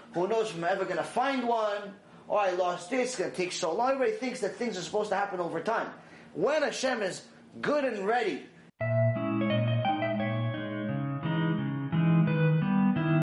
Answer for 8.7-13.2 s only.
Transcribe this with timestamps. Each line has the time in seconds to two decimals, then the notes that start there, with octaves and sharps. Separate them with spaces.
8.80 A#2 E5
9.16 G#3 C#4 E4
9.41 C#5
9.50 A#2 D#5
9.68 D#5
9.85 G#3 D#4 G5
10.02 E5
10.20 A#2 C#5
10.54 G#3 D#4
10.89 C#3
11.23 E3 G#3 D#4
11.58 C#3
11.92 E3 G#3 D#4
12.27 D#3 B4
12.62 G3 B3
12.96 D#3 E4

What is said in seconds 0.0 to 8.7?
Who knows if I'm ever going to find one? Oh, I lost this. It's going to take so long. Everybody thinks that things are supposed to happen over time. When Hashem is good and ready